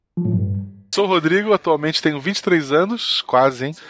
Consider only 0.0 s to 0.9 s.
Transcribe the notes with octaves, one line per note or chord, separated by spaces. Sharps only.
F3
A2
G2